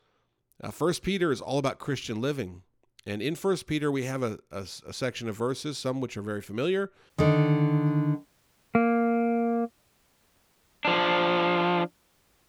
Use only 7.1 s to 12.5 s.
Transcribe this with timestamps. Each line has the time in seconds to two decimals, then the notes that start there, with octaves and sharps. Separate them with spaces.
7.18 D3 D#3
8.75 A#3
10.85 F3 D4